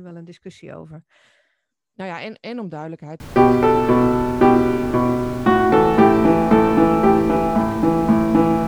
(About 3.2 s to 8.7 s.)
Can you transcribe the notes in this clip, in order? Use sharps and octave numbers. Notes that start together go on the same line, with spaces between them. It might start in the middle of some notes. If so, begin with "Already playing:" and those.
B2 G4
A4
B2
B2 G4
B2
A2 F#4
E3 A4
A2 G4
E3
A2 A4
E3
A2 G4
E3
A2
E3
A2
E3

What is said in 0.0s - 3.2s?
wel een discussie over. Nou ja, en, en om duidelijkheid